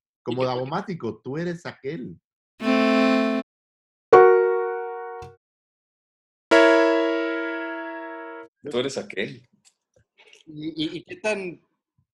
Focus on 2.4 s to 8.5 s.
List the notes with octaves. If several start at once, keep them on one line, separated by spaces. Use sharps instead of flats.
A3 C4
F#4 A#4 F#5 C#6
E4 A#4 C#5 E5